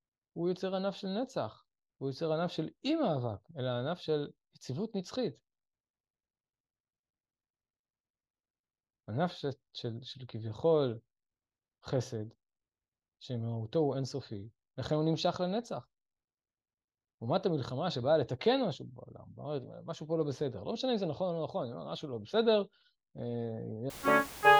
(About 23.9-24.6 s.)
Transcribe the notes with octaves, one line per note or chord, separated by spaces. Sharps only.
D3 F#3 A3 C#4
D3 G#4 G#5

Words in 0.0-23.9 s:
הוא יוצר ענף של נצח, הוא יוצר ענף של אי מאבק, אלא ענף של יציבות נצחית. ענף של, של, של כביכול חסד, שמהותו הוא אינסופי, לכן הוא נמשך לנצח. לעומת המלחמה שבאה לתקן משהו בעולם, משהו פה לא בסדר. לא משנה אם זה נכון או לא נכון, משהו לא בסדר, אה,